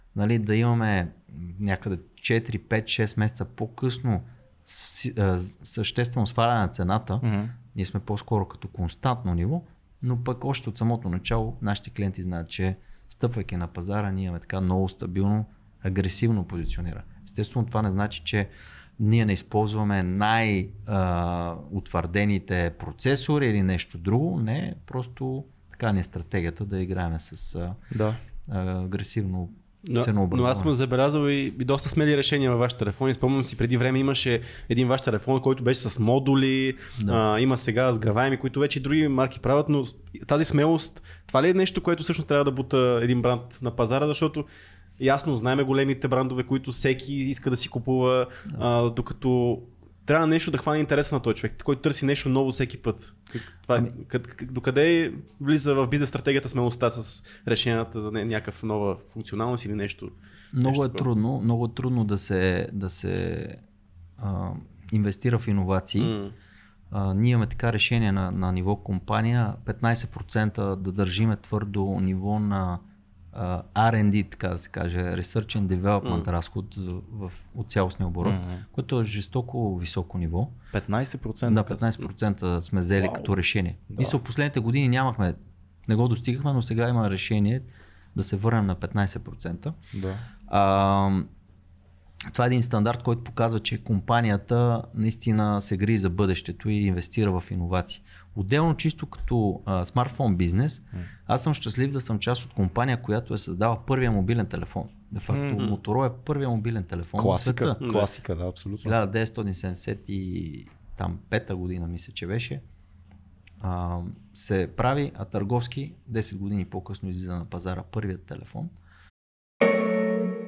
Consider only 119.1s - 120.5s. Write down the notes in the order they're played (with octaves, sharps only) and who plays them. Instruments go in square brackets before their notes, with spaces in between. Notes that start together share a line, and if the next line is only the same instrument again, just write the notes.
[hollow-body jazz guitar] F#3 A3 A#4 C#5